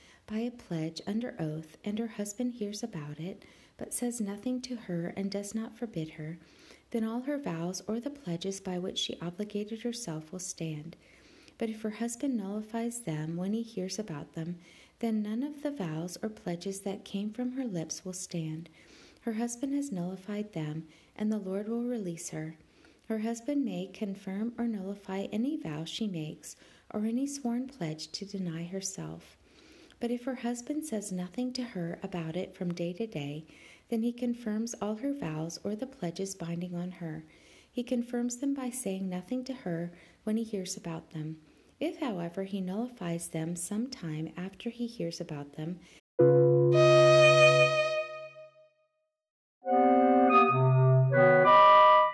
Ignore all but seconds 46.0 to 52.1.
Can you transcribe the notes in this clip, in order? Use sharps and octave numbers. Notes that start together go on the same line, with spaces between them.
C#3 F4 B4
D#5
B3 C4 G4 C5 D5 F#5
A#3 B3 G4 D#6
C3
D#3 B3 F#4 B4 C#5
D#5 B5 D6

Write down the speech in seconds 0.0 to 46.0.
by a pledge under oath, and her husband hears about it, but says nothing to her and does not forbid her, then all her vows or the pledges by which she obligated herself will stand. But if her husband nullifies them when he hears about them, then none of the vows or pledges that came from her lips will stand her husband has nullified them, and the Lord will release her. Her husband may confirm or nullify any vow she makes, or any sworn pledge to deny herself. But if her husband says nothing to her about it from day to day, then he confirms all her vows or the pledges binding on her. He confirms them by saying nothing to her when he hears about them. If, however, he nullifies them some time after he hears about them,